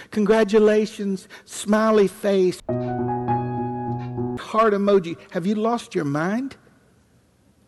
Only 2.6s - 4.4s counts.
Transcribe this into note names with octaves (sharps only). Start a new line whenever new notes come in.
B2 D#5
F#5
B2
G#5
B2 G#5
B2
B2
B2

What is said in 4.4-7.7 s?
heart emoji. Have you lost your mind?